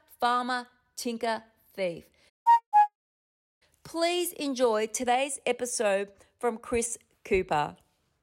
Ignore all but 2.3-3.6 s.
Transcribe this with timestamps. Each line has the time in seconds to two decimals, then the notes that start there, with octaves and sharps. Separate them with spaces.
2.47 A#5
2.74 G#5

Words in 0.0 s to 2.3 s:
Farmer, Tinker, Thief.